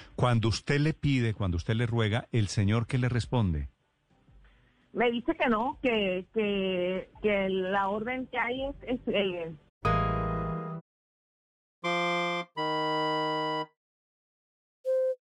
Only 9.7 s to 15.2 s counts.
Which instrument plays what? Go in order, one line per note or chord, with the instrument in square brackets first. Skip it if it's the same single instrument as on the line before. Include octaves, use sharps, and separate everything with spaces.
[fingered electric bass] A1 [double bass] E3 G3 [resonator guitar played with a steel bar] G#3 A#3 [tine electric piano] D#6
[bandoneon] F3 C6 D6
D#3 B5
[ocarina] C5